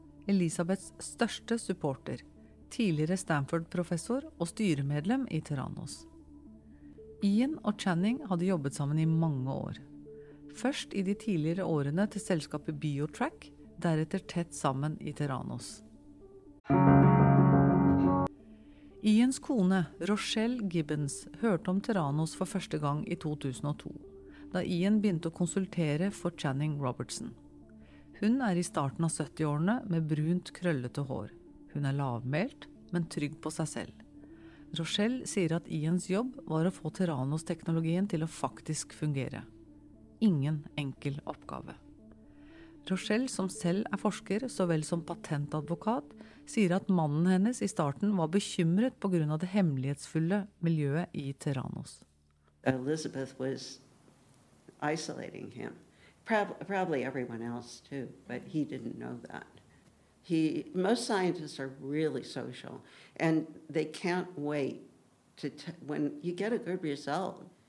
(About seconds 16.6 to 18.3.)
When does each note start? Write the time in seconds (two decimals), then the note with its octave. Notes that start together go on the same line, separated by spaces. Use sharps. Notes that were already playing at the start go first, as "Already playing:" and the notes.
16.70 C#3 F#3
16.87 C#2
17.03 C#3 F#3
17.19 C#2
17.37 C#3 F#3
17.53 C#2
17.69 C#3 F#3
17.86 F#2
18.03 C#3 F#3 C#4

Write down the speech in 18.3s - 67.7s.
Ians kone, Rochelle Gibbons, hørte om Terranos for første gang i 2002, da Ian begynte å konsultere for Channing Robertson. Hun er i starten av 70-årene med brunt, krøllete hår. Hun er lavmælt, men trygg på seg selv. Rochelle sier at Ians jobb var å få Terranos-teknologien til å faktisk fungere. Ingen enkel oppgave. Rochelle, som selv er forsker så vel som patentadvokat, sier at mannen hennes i starten var bekymret pga. det hemmelighetsfulle miljøet i Terranos. Elizabeth was isolating him. Prob- probably everyone else too, but he didn't know that. He, most scientists are really social, and they can't wait to t- when you get a good result.